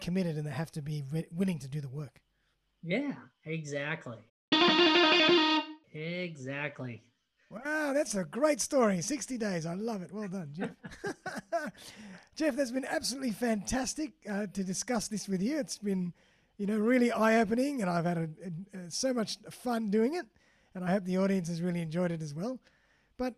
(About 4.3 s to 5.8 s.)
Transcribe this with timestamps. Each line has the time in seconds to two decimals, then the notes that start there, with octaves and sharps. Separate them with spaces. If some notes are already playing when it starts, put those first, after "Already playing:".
4.53 D#4
4.61 F4
4.69 D#4
4.78 F4
4.86 D#4
4.95 F4
5.03 D#4
5.12 F4
5.19 D#4
5.29 F4
5.37 D#4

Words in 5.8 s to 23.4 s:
Exactly. Wow, that's a great story. 60 days. I love it. Well done, Jeff. Jeff, that's been absolutely fantastic uh, to discuss this with you. It's been, you know, really eye opening, and I've had a, a, a, so much fun doing it. And I hope the audience has really enjoyed it as well. But